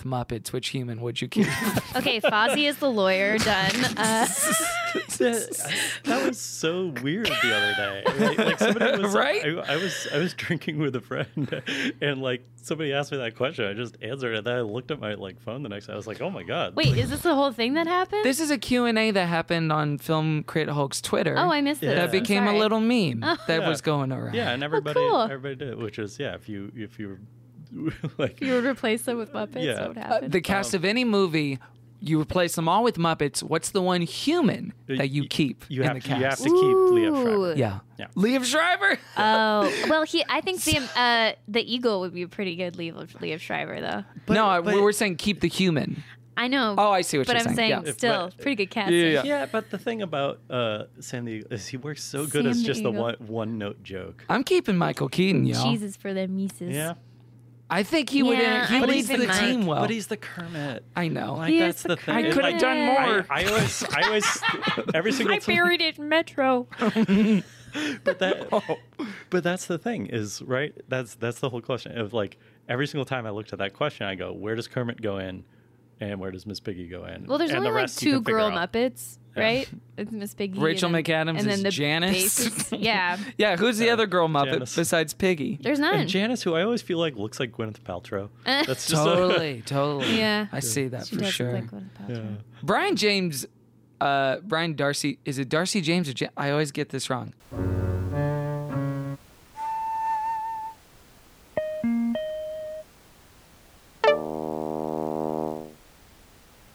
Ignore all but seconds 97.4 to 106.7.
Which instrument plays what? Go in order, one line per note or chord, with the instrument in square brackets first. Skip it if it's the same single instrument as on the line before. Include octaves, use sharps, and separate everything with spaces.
[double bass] A1 F#2
D3
C#3
[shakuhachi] A5
[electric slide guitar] D#5
A#3
D#5
[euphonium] D#2 [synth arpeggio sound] A4 D5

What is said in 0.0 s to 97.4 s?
Muppets, which human would you keep? Okay, Fozzie is the lawyer. Done. Uh, that, that was so weird the other day. Like, like somebody was Right? I, I was I was drinking with a friend, and like somebody asked me that question. I just answered it. Then I looked at my like phone the next. day. I was like, oh my god. wait, is this the whole thing that happened? This is a Q&A that happened on Film Crit Hulk's Twitter. oh, I missed Yeah. That became a. Oh. little meme that Yeah. was going around. Yeah, and everybody cool. everybody did, which is yeah. If you if you like You would replace them with Muppets. Yeah. What would Uh, the cast of any movie, you replace them all with Muppets. What's the one human that you keep you in have the to, cast? you have to keep Liev Schreiber. yeah. Yeah. Liev Schreiber. Oh well, he. I think the uh, the eagle would be a pretty good Liev, Liev Schreiber though. no, but- we were saying keep the human. I know. Oh, I see what but you're saying. But I'm saying. saying Yeah. still But- pretty good casting. Yeah, yeah, Yeah, but the thing about uh, Sam the Eagle is he works so good Sam as the just the one one note joke. I'm keeping Michael Keaton, y'all. Jesus for the Mises. Yeah, I think he would. Yeah, He I leads the Mike. team well. but he's the Kermit. I know. Like He that's is the the thing. I could have like, done more. I, I always, I always, every single time. I time. buried it in Metro. but that, oh. but that's the thing is right. That's that's the whole question of like every single time I looked at that question, I go, where does Kermit go in? And where does Miss Piggy go in? Well, there's and only the like two girl. Muppets, right? It's Miss Piggy, Rachel and McAdams and then is the Janice. basis- yeah, Janice. and then the basis- yeah. Yeah, who's the other girl Muppet Janice. besides Piggy? There's none. And Janice, who I always feel like looks like Gwyneth Paltrow. That's just a- Totally, totally. Yeah. I see that She for does look sure. like Gwyneth Paltrow. Brian James, uh, Brian Darcy, is it Darcy James or Ja- I always get this wrong.